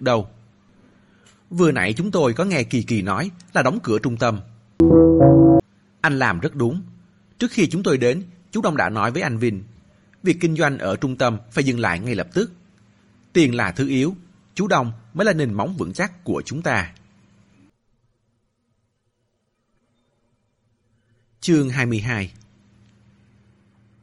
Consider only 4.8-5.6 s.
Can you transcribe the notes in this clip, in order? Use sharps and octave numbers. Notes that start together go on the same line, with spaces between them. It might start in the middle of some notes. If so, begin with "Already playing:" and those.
Already playing: E2
E3
C#3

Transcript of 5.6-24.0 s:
Anh làm rất đúng. Trước khi chúng tôi đến, chú Đông đã nói với anh Vinh việc kinh doanh ở trung tâm phải dừng lại ngay lập tức. Tiền là thứ yếu, chú Đông mới là nền móng vững chắc của chúng ta. Chương 22